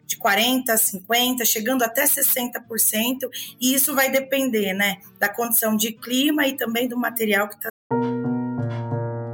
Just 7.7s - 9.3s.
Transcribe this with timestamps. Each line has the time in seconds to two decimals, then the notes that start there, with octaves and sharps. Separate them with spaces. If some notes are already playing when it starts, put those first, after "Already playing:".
7.91 B2 A#4
8.24 B2
8.58 A#2
8.92 A#2